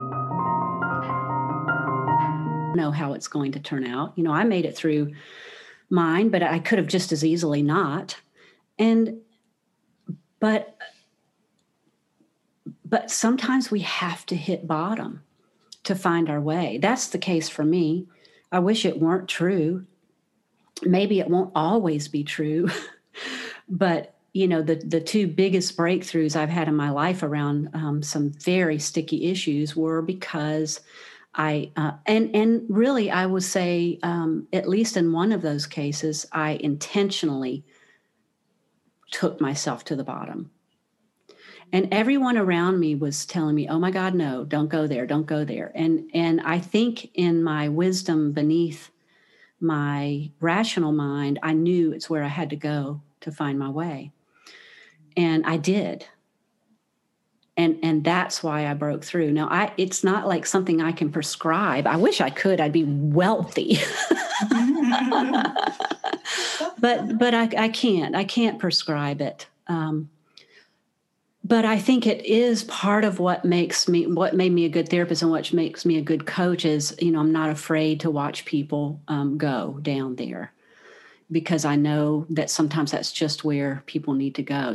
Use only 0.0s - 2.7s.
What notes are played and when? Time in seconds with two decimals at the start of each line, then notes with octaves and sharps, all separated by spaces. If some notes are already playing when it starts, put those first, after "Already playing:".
Already playing: C3 A#3 D#6
0.12 C3 D#6
0.31 F3 A#5
0.39 C6
0.46 A#5
0.51 A#3
0.61 C6
0.70 C3
0.82 F6
0.90 C4 D#6
1.09 C3 C6
1.29 C3 A#5
1.49 D#3 D#6
1.68 C4 F6
1.87 C3 C6
2.07 D#3 A#5
2.27 D#3
2.46 A#3